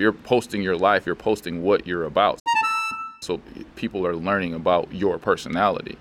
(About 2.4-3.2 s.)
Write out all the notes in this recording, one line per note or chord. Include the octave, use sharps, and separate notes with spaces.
A#5
A5
E6